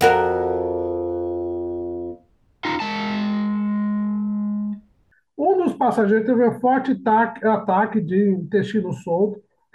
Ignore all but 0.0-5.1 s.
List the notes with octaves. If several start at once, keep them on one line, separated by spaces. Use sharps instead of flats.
F2 F#4 A#4
D#4 F4
G#3 A5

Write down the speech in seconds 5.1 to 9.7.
Um dos passageiros teve um forte ataque, ataque de intestino solto.